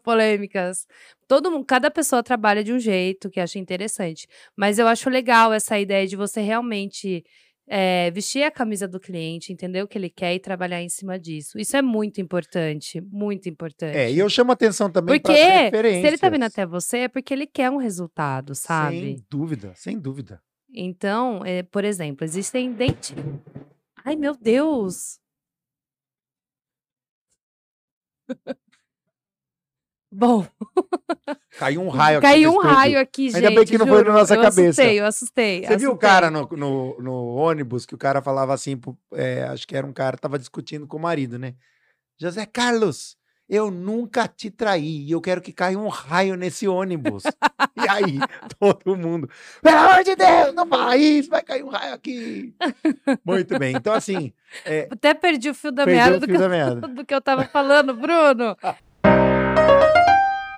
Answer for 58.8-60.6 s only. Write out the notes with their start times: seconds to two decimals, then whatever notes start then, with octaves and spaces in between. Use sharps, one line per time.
59.04 C2 C3 G3 D#5
59.57 D#5
59.68 C#5
59.81 D#5
59.95 F5
60.07 G5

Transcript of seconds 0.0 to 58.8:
Polêmicas. Todo mundo, cada pessoa trabalha de um jeito que acha interessante. Mas eu acho legal essa ideia de você realmente é, vestir a camisa do cliente, entender o que ele quer e trabalhar em cima disso. Isso é muito importante. Muito importante. É, e eu chamo atenção também Porque para se referências. ele tá vindo até você, é porque ele quer um resultado, sabe? Sem dúvida, sem dúvida. Então, é, por exemplo, existem dente. Ai, meu Deus! Bom, Caiu um raio aqui caiu um estúdio. raio aqui, gente. Ainda bem que não foi na juro. nossa eu cabeça. Assustei, eu assustei. Você viu o assustei. cara no, no, no ônibus que o cara falava assim, é, acho que era um cara, tava discutindo com o marido, né? José Carlos, eu nunca te traí e eu quero que caia um raio nesse ônibus. e aí, todo mundo, pelo amor de Deus, não fala isso, vai cair um raio aqui. Muito bem, então assim, Até perdi o fio da meada do do que eu tava falando, Bruno.